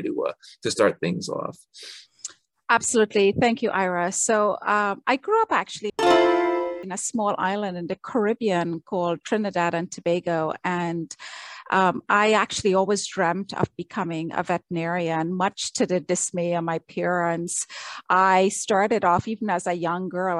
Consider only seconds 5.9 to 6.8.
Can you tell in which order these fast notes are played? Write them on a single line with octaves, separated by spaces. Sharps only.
A4 F4 C5 E4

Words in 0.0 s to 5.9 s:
to uh, to start things off. Absolutely. Thank you, Ira. So um, I grew up actually